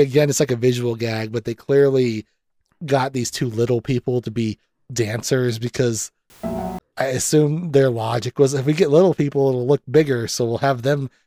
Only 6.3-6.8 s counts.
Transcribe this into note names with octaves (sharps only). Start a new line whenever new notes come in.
A#1 A#2 F#3 E5
F#5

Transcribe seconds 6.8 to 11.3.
I assume their logic was if we get little people, it'll look bigger. So we'll have them